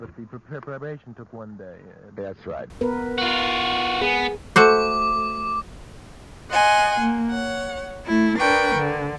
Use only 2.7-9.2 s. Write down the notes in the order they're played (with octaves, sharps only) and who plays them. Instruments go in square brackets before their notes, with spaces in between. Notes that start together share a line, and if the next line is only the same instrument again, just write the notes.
[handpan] B3 A#4 B4
[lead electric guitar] F4 F#4
[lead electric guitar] B3 [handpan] G#4
[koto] A3 F#4 C5 [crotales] D6
[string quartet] D#5 F#5 G#5 C6
A#3
C#5 F#5
A3 E4
D4 A#4 B4 G5 C#6
D3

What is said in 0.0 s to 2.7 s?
but the pre- preparation took one day. Uh, That's right.